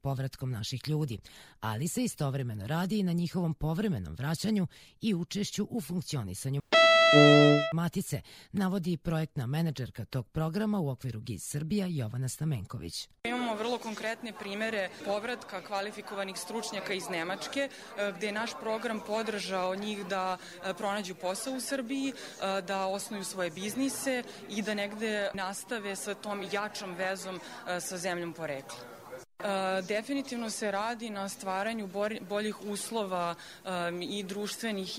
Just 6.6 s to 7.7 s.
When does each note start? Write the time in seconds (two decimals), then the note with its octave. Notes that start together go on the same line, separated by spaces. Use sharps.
6.72 E5
7.13 D3